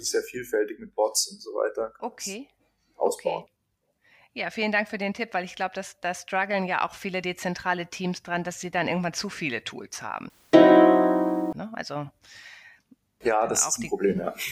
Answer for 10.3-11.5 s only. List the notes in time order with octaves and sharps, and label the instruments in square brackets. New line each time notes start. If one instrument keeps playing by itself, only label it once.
[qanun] F#3 C4 D#4 E4